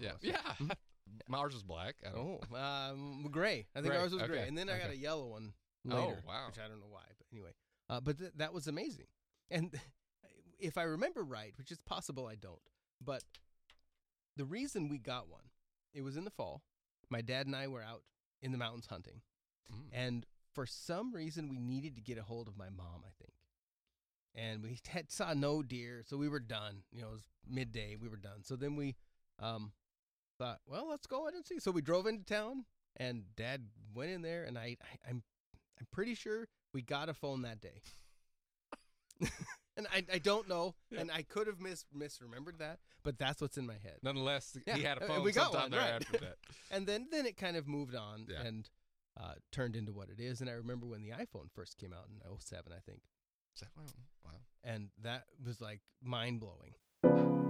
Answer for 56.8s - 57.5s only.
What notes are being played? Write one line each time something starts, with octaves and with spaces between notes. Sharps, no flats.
C#3 F3 B3 B4 D5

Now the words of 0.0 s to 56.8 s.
Yeah, it was. yeah. Mhm. Ours was black. I don't, Oh, um, gray. I think Gray, ours was gray, and then I got a yellow one Oh, later. wow. Which I don't know why, but anyway. Uh, but th- that was amazing, and if I remember right, which is possible, I don't. But the reason we got one, it was in the fall. My dad and I were out in the mountains hunting, Mm. and for some reason, we needed to get a hold of my mom. I think, and we had saw no deer, so we were done. You know, it was midday. We were done. So then we um, thought, well, let's go ahead and see. So we drove into town, and Dad went in there, and I, I I'm I'm pretty sure we got a phone that day. and I, I don't know, Yeah. and I could have mis misremembered that, but that's what's in my head. Nonetheless, Yeah, he had a and phone we got sometime one, there right. after that. And then then it kind of moved on Yeah. and uh, turned into what it is. And I remember when the iPhone first came out in 07, I think, wow. wow. and that was like mind blowing.